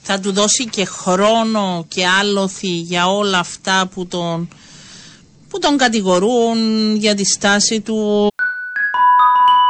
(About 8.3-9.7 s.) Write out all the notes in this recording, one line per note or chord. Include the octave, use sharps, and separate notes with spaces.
F#6
G#6
B5
D#6
B5
F#7